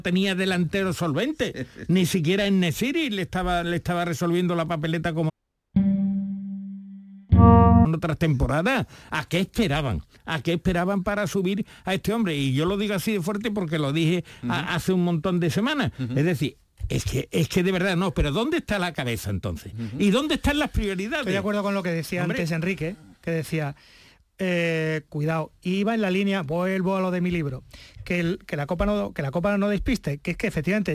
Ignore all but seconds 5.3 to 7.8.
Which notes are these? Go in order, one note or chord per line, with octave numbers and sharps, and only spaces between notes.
G3
E2 G#2 F#3 A#3